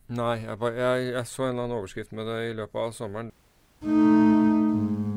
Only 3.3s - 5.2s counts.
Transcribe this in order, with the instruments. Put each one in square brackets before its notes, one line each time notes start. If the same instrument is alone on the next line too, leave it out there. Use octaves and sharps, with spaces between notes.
[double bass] A3 D#4
G#2